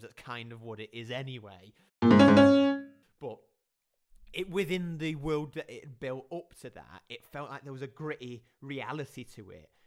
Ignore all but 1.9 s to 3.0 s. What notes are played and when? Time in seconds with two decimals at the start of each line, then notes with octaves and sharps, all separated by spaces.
2.02 A#2
2.11 G#2
2.19 C#4
2.28 G#2
2.37 C#4